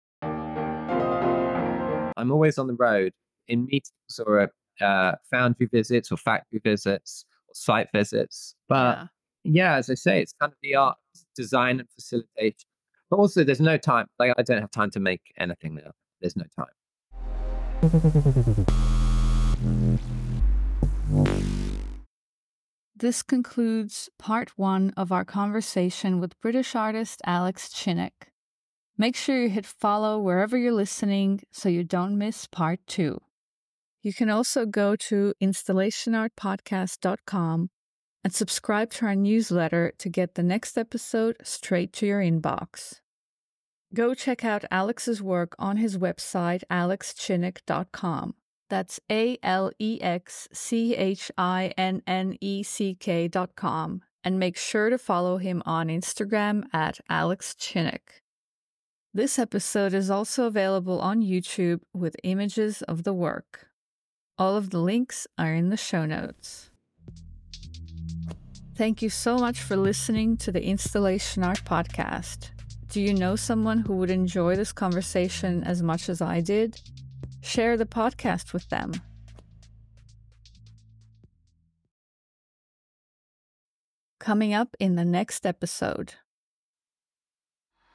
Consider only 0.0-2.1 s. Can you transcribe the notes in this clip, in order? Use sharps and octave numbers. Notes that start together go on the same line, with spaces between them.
D#2 D#3 A#3 D5
D#2 D#3 A#3
C2 A#2 F3 C4 F5
D#5
F5
C2 A#2 F3 C4 D#5
F2 D#3 A#3
A#4
C5
D#3 A#3 D5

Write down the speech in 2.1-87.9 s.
I'm always on the road in meetings or uh, foundry visits or factory visits or site visits. But yeah yeah, as I say, it's kind of the art design and facilitation. But also, there's no time. Like, I don't have time to make anything now. There's no time. This concludes part one of our conversation with British artist Alex Chinneck. Make sure you hit follow wherever you're listening so you don't miss part two. You can also go to installationartpodcast.com and subscribe to our newsletter to get the next episode straight to your inbox. Go check out Alex's work on his website, alexchinneck.com. That's A L E X C H I N N E C K dot com. And make sure to follow him on Instagram at Alex Chinneck. This episode is also available on YouTube with images of the work. All of the links are in the show notes. Thank you so much for listening to the Installation Art Podcast. Do you know someone who would enjoy this conversation as much as I did? Share the podcast with them. Coming up in the next episode.